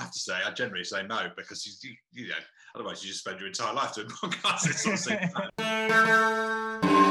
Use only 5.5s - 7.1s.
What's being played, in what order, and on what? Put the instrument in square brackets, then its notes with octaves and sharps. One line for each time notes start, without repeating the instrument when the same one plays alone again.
[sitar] A3
A3
A3
F#2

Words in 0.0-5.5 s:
have to say I generally say no because you, you, you know otherwise you just spend your entire life doing podcasts.